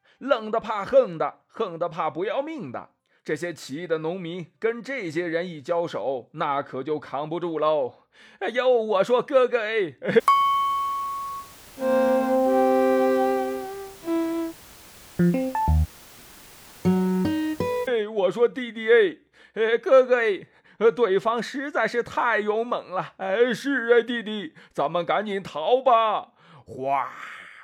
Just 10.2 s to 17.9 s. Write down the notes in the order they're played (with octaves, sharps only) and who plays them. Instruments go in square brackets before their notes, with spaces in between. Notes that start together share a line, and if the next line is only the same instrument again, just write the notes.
[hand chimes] C#6
[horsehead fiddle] A#3 C5 [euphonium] C4
[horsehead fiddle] G4
E4
[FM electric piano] F3
C4
A5
D#2
[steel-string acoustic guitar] F#3
D#4
B4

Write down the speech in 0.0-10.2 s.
愣的怕横的，横的怕不要命的。这些起义的农民跟这些人一交手，那可就扛不住喽！哎呦，我说哥哥哎，